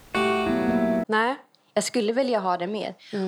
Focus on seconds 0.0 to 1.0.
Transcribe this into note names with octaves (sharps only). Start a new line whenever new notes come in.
A2 G3 F#4 F5
F#3 B3 E4
A#3 E5